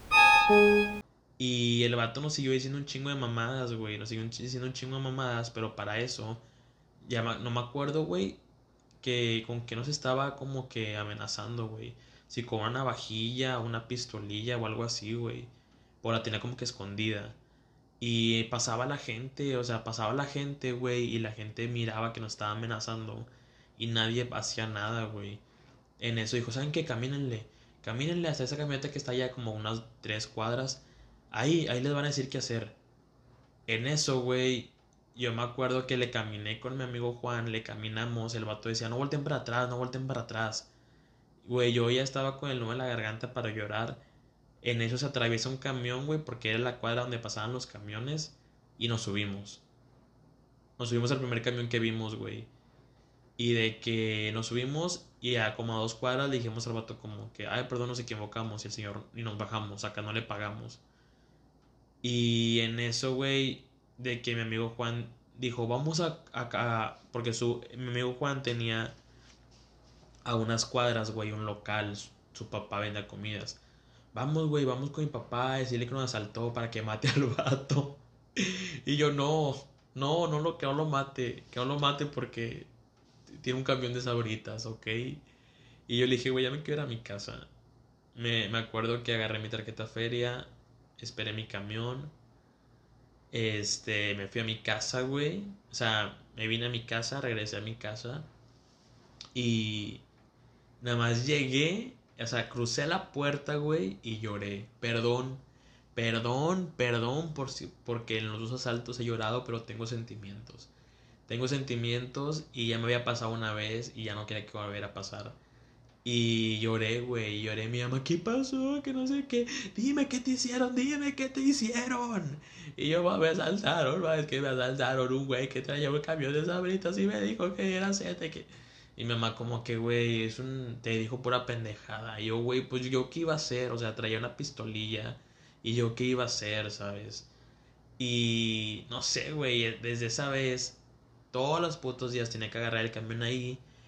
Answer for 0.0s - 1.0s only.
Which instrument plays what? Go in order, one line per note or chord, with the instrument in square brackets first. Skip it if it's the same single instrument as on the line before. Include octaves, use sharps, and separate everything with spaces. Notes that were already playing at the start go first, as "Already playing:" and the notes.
[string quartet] G#5 A5 D#6
[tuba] G#3 [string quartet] G#5